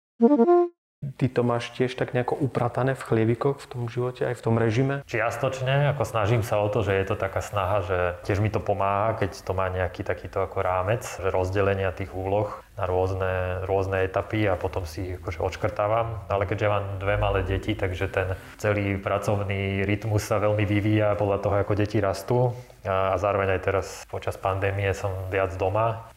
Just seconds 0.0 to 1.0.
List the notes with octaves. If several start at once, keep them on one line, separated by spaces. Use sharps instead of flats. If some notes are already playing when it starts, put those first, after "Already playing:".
A#3
D4
A#3
F4